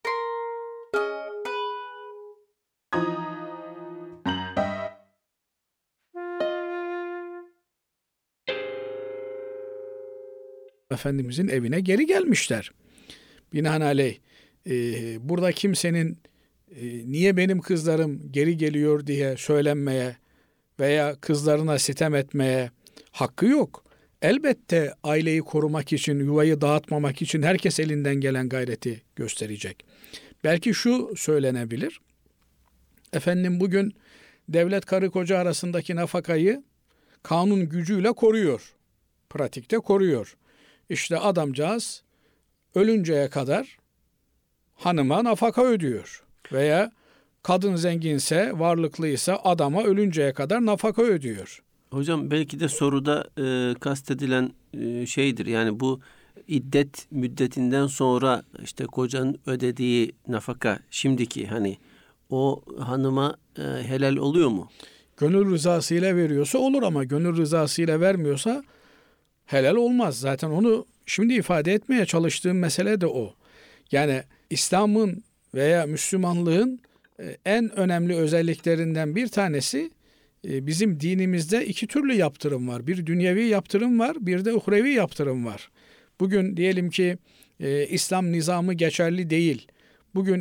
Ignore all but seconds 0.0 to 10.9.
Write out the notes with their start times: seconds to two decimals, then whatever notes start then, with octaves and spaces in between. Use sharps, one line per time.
0.05 A#4 C6
0.94 C#4 G#4 D#5
1.45 B4
2.93 E3 F3 D#4 A#5 D#6 G#6
4.26 F#2 A#5 G6 F#7
4.57 G2 D#5 E5 G5
6.14 F4
6.40 D#5
8.49 G4 G#4 C5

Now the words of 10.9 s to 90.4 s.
Efendimizin evine geri gelmişler. Binaenaleyh e, burada kimsenin e, niye benim kızlarım geri geliyor diye söylenmeye veya kızlarına sitem etmeye hakkı yok. Elbette aileyi korumak için, yuvayı dağıtmamak için herkes elinden gelen gayreti gösterecek. Belki şu söylenebilir. Efendim bugün devlet karı koca arasındaki nafakayı kanun gücüyle koruyor. Pratikte koruyor. İşte adamcağız ölünceye kadar hanıma nafaka ödüyor. Veya kadın zenginse, varlıklıysa adama ölünceye kadar nafaka ödüyor. Hocam belki de soruda e, kastedilen e, şeydir. Yani bu iddet müddetinden sonra işte kocanın ödediği nafaka şimdiki hani o hanıma e, helal oluyor mu? Gönül rızasıyla veriyorsa olur ama gönül rızasıyla vermiyorsa helal olmaz. Zaten onu şimdi ifade etmeye çalıştığım mesele de o. Yani İslam'ın veya Müslümanlığın e, en önemli özelliklerinden bir tanesi e, bizim dinimizde iki türlü yaptırım var. Bir dünyevi yaptırım var, bir de uhrevi yaptırım var. Bugün diyelim ki e, İslam nizamı geçerli değil. Bugün